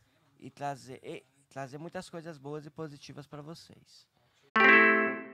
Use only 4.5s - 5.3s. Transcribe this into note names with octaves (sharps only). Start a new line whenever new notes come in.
A3 C4 E4 G4 A4